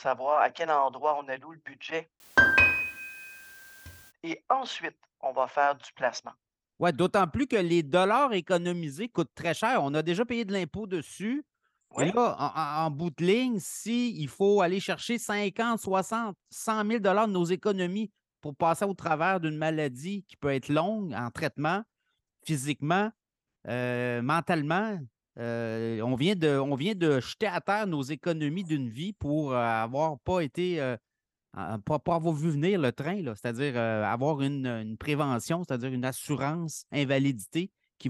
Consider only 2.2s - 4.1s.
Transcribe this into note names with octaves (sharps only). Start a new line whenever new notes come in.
G6
D#7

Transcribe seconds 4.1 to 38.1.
Et ensuite, on va faire du placement. Oui, d'autant plus que les dollars économisés coûtent très cher. On a déjà payé de l'impôt dessus. Et là, en, bout de ligne, s'il faut aller chercher 50, 60, 100 000 dollars de nos économies pour passer au travers d'une maladie qui peut être longue en traitement, physiquement, euh, mentalement, euh, on, vient de, on vient de jeter à terre nos économies d'une vie pour euh, avoir pas été, euh, pas, avoir vu venir le train, c'est-à-dire avoir une, prévention, c'est-à-dire une assurance invalidité qui